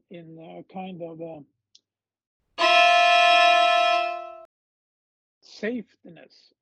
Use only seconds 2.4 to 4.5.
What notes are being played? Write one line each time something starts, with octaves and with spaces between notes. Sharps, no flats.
F4 E5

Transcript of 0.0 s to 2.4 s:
in, in a kind of a